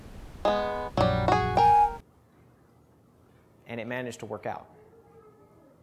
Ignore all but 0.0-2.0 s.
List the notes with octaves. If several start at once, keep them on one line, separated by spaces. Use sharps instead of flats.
G#3 B3
A#1 F#2 F#3 G3
F#4 G#4
A#4 G5 G#5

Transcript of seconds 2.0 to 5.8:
And it managed to work out.